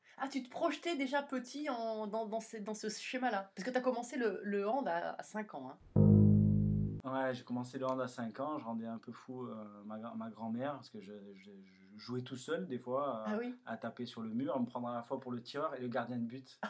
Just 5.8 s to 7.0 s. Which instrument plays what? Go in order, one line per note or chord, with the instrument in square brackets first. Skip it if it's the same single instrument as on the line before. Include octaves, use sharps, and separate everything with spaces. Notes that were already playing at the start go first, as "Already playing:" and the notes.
[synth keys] G#1